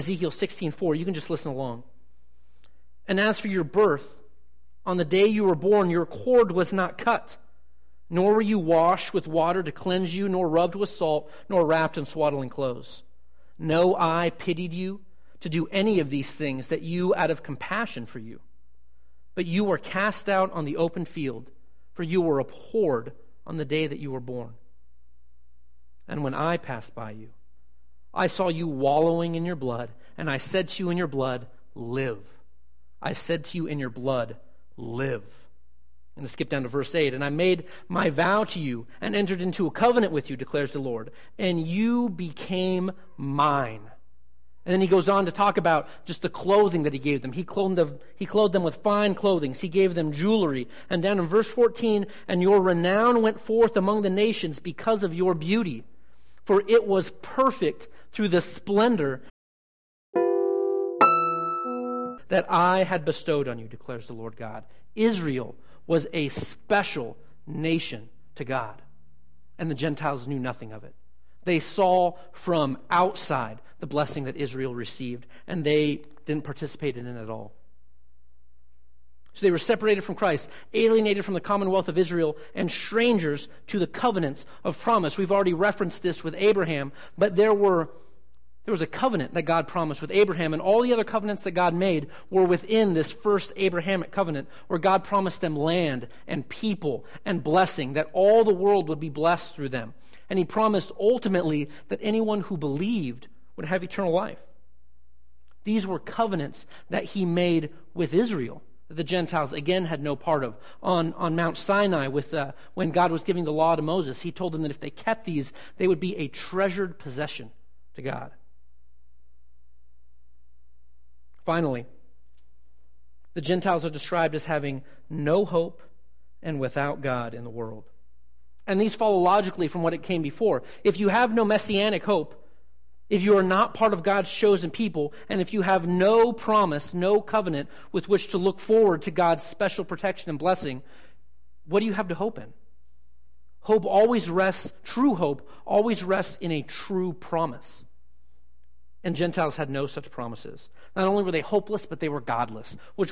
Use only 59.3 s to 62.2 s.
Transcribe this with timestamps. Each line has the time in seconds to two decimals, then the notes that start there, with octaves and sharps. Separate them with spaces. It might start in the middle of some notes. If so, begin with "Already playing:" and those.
60.16 F4 G4 B4
61.01 E3 E6
61.65 B3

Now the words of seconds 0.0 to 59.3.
Ezekiel 16:4. You can just listen along. And as for your birth, on the day you were born, your cord was not cut, nor were you washed with water to cleanse you, nor rubbed with salt, nor wrapped in swaddling clothes. No eye pitied you to do any of these things that you, out of compassion for you, but you were cast out on the open field, for you were abhorred on the day that you were born. And when I passed by you, I saw you wallowing in your blood, and I said to you in your blood, Live. I said to you in your blood, Live. And to skip down to verse 8, and I made my vow to you and entered into a covenant with you, declares the Lord, and you became mine. And then he goes on to talk about just the clothing that he gave them. He clothed them, he clothed them with fine clothing. He gave them jewelry. And down in verse 14, and your renown went forth among the nations because of your beauty. For it was perfect through the splendor